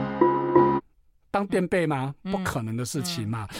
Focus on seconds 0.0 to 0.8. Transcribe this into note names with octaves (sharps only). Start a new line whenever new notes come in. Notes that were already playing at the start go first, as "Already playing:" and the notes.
Already playing: C#2 C#3 G#3 C4
F4
C#2 C#3 G#3 C4 F4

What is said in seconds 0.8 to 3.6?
当垫背吗？不可能的事情嘛。